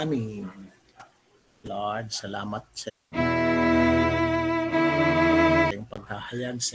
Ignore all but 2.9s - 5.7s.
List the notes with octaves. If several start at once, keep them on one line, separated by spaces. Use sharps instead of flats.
E2 B2 E4
E2 D3 E4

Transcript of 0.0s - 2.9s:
amin. Lord, salamat sa